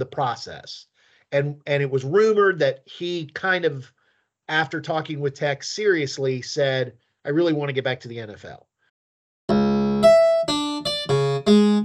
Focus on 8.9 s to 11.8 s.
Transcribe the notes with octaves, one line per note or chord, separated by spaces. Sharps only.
C#2
E5
D4
D5
C#3
G#3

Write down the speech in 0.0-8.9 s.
the process. And and it was rumored that he kind of, after talking with Tech seriously, said, I really want to get back to the NFL.